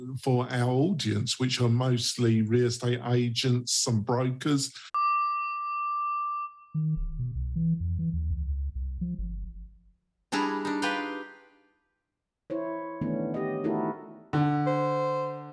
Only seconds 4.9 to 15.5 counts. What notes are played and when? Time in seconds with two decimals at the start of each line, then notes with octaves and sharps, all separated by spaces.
4.94 D6
6.74 D#3
6.96 D1
7.19 B2
7.35 C2
7.56 E3
7.80 F2
7.99 E3
8.13 D#2
8.31 C#2
8.75 C2
9.01 F3
9.18 G1
10.32 G3 D4 E4 G#4 A#5
10.65 D4 D#4
10.82 F4 G4 B4 F5 G5
12.50 E4 C5 C#5
13.01 D#3 E3 A3 B3 C#4 D4
13.34 G4 D#5
13.64 A3 D#4 E4 F#4 A4 A#4
14.33 D3
14.67 C5